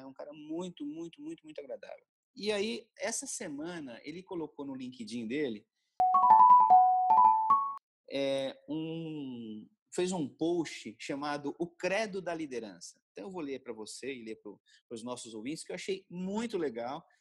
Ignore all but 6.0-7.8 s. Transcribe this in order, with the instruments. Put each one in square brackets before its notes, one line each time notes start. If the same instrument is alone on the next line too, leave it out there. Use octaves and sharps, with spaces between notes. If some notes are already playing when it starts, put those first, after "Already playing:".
Already playing: [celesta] F#5
C#6
B5
A5
B5
B5
A5
F#5
A5
B5
A5
C#6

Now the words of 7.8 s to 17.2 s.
é, um, fez um post chamado O Credo da Liderança. Então, eu vou ler para você e ler para os nossos ouvintes, que eu achei muito legal.